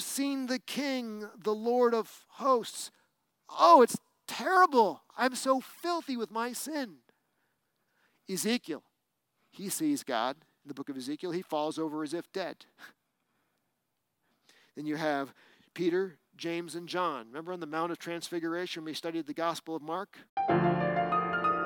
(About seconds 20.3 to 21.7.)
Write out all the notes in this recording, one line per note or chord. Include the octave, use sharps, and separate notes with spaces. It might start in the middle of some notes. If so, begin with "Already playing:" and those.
G5
D2 D3 F3 A3 F5
F5
D5
F5
D#6
F6
D#6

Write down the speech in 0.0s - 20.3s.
seen the King, the Lord of hosts. Oh, it's terrible. I'm so filthy with my sin. Ezekiel he sees God in the book of Ezekiel. He falls over as if dead. then you have Peter, James, and John. Remember on the Mount of Transfiguration we studied the Gospel of Mark?